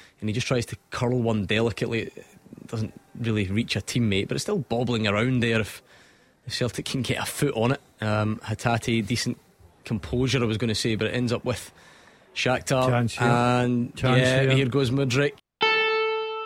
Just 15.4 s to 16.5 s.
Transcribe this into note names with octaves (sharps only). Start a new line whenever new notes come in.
A4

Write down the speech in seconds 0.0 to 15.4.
And he just tries to curl one delicately. Doesn't really reach a teammate, but it's still bobbling around there if, if Celtic can get a foot on it. Um, Hatate, decent composure, I was going to say, but it ends up with Shakhtar. Chance here. And Chance yeah, here. here goes Mudryk.